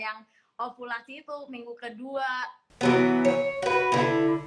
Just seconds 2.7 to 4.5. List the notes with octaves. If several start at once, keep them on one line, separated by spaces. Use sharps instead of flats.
E3 F#3 B3
C#5
F#4 B4
D3 E4